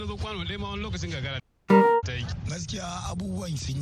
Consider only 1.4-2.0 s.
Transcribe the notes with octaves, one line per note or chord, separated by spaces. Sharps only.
G3 A#4